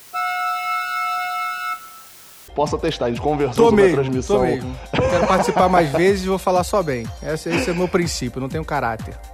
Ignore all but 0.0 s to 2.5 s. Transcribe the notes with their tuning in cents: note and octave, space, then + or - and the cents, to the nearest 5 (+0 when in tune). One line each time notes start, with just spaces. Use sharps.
F#5 -40 E6 +0